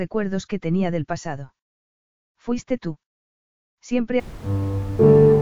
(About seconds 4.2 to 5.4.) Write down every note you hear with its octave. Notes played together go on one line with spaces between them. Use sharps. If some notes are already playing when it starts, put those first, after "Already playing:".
G2
D3 G3 A3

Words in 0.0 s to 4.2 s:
recuerdos que tenía del pasado. Fuiste tú. Siempre